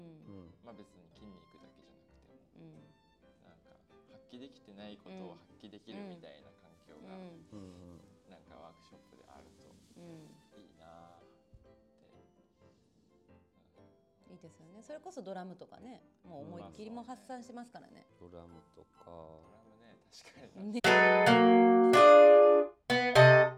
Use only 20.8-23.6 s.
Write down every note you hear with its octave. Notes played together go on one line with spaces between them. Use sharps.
F#3 G#3 A4 B4
F#3 A#3
D4 F4 G#4
B3
C3 A4 D#5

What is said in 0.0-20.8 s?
うん。まあ別に筋肉だけじゃなくてもうん。なんか発揮できてないことを発揮できるみたいな環境がうん。うんなんかワークショップであるとうんいいなって、いいですよね。それこそドラムとかね、もう思いっきりも発散してますからね。ドラムとか。ドラムね確かに。